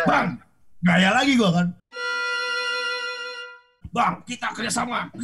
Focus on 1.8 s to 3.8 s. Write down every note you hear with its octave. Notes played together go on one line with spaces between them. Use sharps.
B4 F6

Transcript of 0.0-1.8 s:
Bang, gaya lagi gue kan.